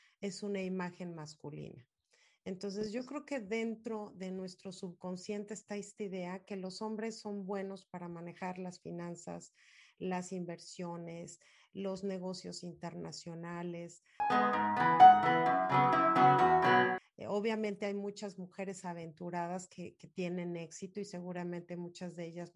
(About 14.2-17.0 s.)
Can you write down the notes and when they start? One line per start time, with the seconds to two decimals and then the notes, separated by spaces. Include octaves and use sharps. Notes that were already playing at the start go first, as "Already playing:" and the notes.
Already playing: G#5
14.30 G#3 B3
14.53 G#2
14.76 E3 B3
15.00 G#2 F#5
15.23 E3 B3
15.46 F#2
15.69 C#3 F#3 B3
15.92 F#2 E4
16.16 C#3 F#3 B3 F#4
16.38 E2 F#4
16.62 B2 F#3 B3